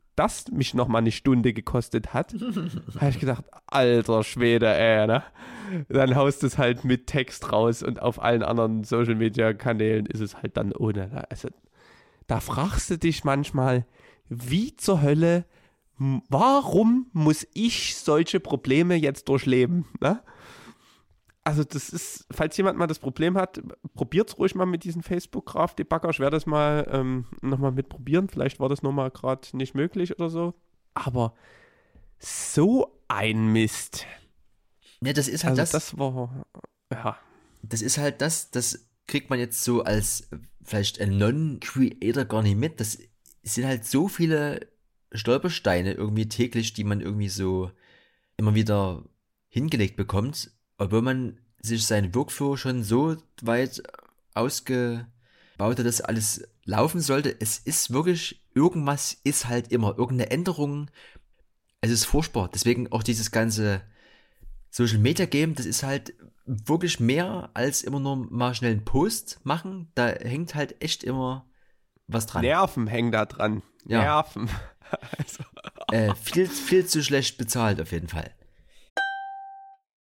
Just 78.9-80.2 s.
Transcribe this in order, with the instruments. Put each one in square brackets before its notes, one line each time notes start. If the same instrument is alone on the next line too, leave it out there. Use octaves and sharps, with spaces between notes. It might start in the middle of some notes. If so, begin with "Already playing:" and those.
[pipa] G5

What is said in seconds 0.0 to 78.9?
das mich nochmal eine Stunde gekostet hat, habe ich gedacht, alter Schwede, ey, ne? Dann haust es halt mit Text raus und auf allen anderen Social Media Kanälen ist es halt dann ohne. Also, da fragst du dich manchmal, wie zur Hölle warum muss ich solche Probleme jetzt durchleben? Ne? Also das ist, falls jemand mal das Problem hat, probiert es ruhig mal mit diesem Facebook-Graph-Debugger. Ich werde das mal ähm, nochmal mitprobieren. Vielleicht war das nochmal gerade nicht möglich oder so. Aber so ein Mist. Ja, das ist halt also das. Das war, ja. Das ist halt das, das kriegt man jetzt so als vielleicht ein Non-Creator gar nicht mit. Das sind halt so viele Stolpersteine irgendwie täglich, die man irgendwie so immer wieder hingelegt bekommt, obwohl man sich seinen Workflow schon so weit ausgebaut hat, dass alles laufen sollte. Es ist wirklich, irgendwas ist halt immer, irgendeine Änderung. Es ist furchtbar. Deswegen auch dieses ganze Social Media Game, das ist halt wirklich mehr als immer nur mal schnell einen Post machen. Da hängt halt echt immer was dran. Nerven hängen da dran. Ja. Nerven. also. äh, viel, viel zu schlecht bezahlt auf jeden Fall.